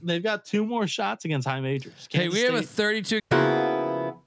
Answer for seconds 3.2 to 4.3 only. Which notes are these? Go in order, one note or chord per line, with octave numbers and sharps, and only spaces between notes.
C#3 F3 A#3 B3 E4 F#4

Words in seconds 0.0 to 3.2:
they've got two more shots against high majors. Hey, Kansas we have a 32